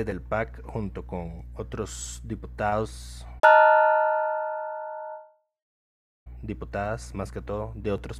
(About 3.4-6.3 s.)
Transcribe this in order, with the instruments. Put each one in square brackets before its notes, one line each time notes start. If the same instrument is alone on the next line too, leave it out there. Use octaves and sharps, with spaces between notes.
[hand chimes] D#5 A5 A#5 F6 F#6